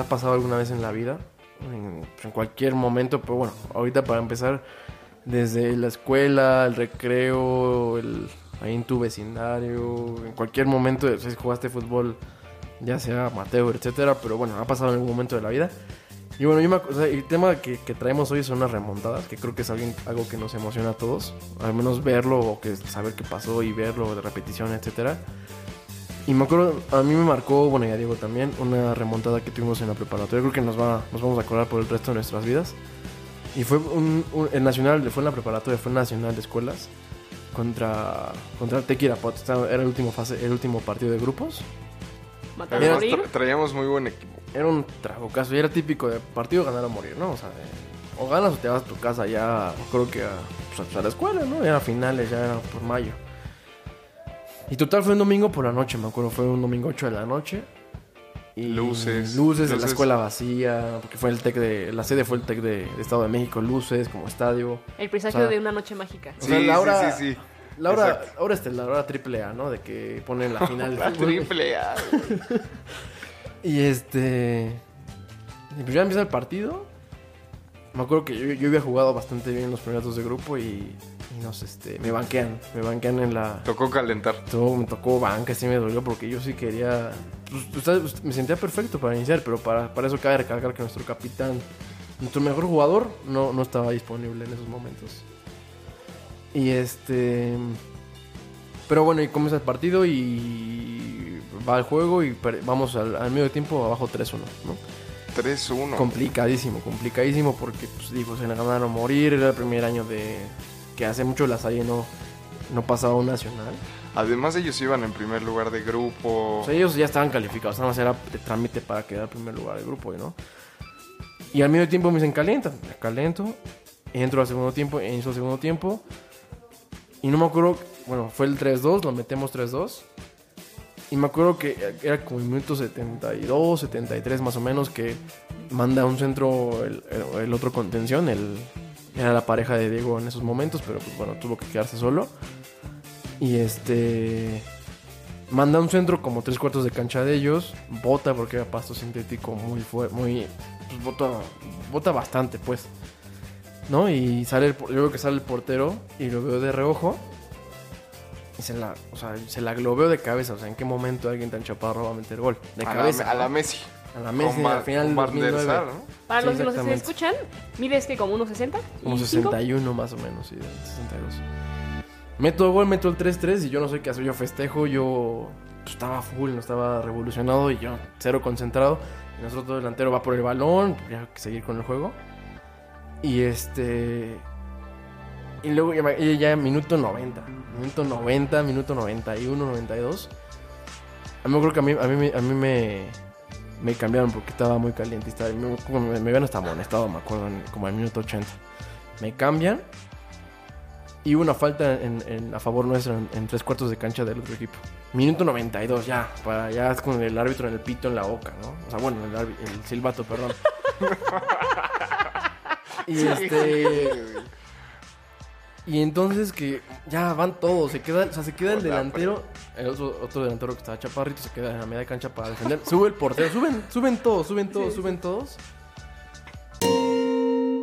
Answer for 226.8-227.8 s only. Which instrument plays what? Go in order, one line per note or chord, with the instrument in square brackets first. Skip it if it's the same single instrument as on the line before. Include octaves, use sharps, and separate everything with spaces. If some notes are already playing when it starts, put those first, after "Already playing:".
[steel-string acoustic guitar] C4 A#4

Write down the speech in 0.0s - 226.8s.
ha pasado alguna vez en la vida, en, en cualquier momento, pero bueno, ahorita para empezar, desde la escuela, el recreo, el, ahí en tu vecindario, en cualquier momento, si jugaste fútbol, ya sea amateur, etcétera, pero bueno, ha pasado en algún momento de la vida. Y bueno, yo me, o sea, el tema que, que traemos hoy son las remontadas, que creo que es alguien- algo que nos emociona a todos, al menos verlo o que saber qué pasó y verlo de repetición, etcétera. Y me acuerdo, a mí me marcó, bueno, y a Diego también, una remontada que tuvimos en la preparatoria. Creo que nos, va, nos vamos a acordar por el resto de nuestras vidas. Y fue un, un- el nacional, fue en la preparatoria, fue el nacional de escuelas contra, contra el Tec Irapuato. Estaba- Era el último, fase, el último partido de grupos. Matar a Además, morir. tra- traíamos muy buen equipo. Era un tragocazo y era típico de partido ganar o morir, ¿no? O sea, de- o ganas o te vas a tu casa ya, creo que a, pues, a la escuela, ¿no? Ya a finales, ya era por mayo. Y total fue un domingo por la noche, me acuerdo, fue un domingo 8 de la noche. Y Luces, Luces de la escuela vacía, porque fue el TEC de, la sede fue el TEC de, de Estado de México, luces como estadio. El presagio O sea, de una noche mágica. O sea, la hora, sí, sí, sí. La hora, ahora está la hora triple A, ¿no? De que ponen la final. La triple A. Y este. Y pues ya empieza el partido. Me acuerdo que yo, yo había jugado bastante bien en los primeros dos de grupo y, y nos, este, me banquean. Me banquean en la. Tocó calentar. Todo, me tocó banca, sí me dolió porque yo sí quería. pues, sabes, me sentía perfecto para iniciar, pero para, para eso cabe recalcar que nuestro capitán, nuestro mejor jugador, no, no estaba disponible en esos momentos. Y este. Pero bueno, y comienza el partido y va el juego y vamos al, al medio tiempo abajo 3-1, ¿no? 3-1. Complicadísimo, complicadísimo porque, pues digo, se le ganaron a morir, era el primer año de que hace mucho la Salle no, no pasaba un nacional. Además, ellos iban en primer lugar de grupo. O sea, ellos ya estaban calificados, nada más era de trámite para quedar en primer lugar del grupo, ¿no? Y al medio tiempo me dicen calienta, me calento, entro al segundo tiempo, inicio el segundo tiempo. Y no me acuerdo, bueno, fue el 3-2, lo metemos 3-2. Y me acuerdo que era como el minuto 72, 73 más o menos, que manda un centro el, el- otro contención, el, era la pareja de Diego en esos momentos, pero pues bueno, tuvo que quedarse solo. Y este manda un centro como tres cuartos de cancha de ellos, bota porque era pasto sintético muy fuerte, muy pues bota, bota bastante pues. ¿No? Y sale el, yo veo que sale el portero y lo veo de reojo. Y se la, o sea, se la globeo de cabeza, o sea, ¿en qué momento alguien tan chaparro va a meter gol? De a, cabeza. la, a la. Messi. a la Messi, Con al final del con Van der 2009. Sar, ¿no? Para Sí, los que nos escuchan, mides que como 1.60. Como y 61 más o menos, sí, 62. Meto el gol, meto el 3-3 y yo no sé qué hacer. Yo festejo, yo pues, estaba full, no estaba revolucionado y yo cero concentrado. Y nuestro otro delantero va por el balón, ya hay que seguir con el juego. Y este. Y luego ya, ya minuto 90. Minuto 90, minuto 91, 92. A mí me creo que a mí, a mí, a mí me, me cambiaron porque estaba muy caliente. Estaba, me, me, me habían hasta amonestado, me acuerdo, en- como al minuto 80. Me cambian. Y hubo una falta en, en- a favor nuestra en, tres cuartos de cancha del otro equipo. Minuto 92, ya. Para ya con el árbitro en el pito en la boca, ¿no? O sea, bueno, el, el silbato, perdón. y este. Y entonces que ya van todos, se queda, o sea, se queda el delantero, el otro, otro delantero que estaba chaparrito se queda en la media cancha para defender. Sube el portero, suben, suben todos, suben todos, suben todos.